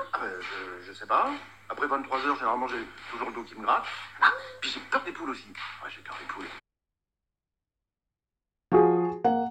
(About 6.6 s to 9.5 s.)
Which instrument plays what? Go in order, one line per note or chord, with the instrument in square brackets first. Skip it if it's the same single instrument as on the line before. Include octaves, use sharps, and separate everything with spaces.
[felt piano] F3 [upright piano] F4 F#4 G#4
[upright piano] A#3 [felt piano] F#5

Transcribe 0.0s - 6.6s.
Ah ben, je, je sais pas. Après 23 heures, généralement, j'ai toujours le dos qui me gratte. Ah, puis j'ai peur des poules aussi. Ouais, j'ai peur des poules.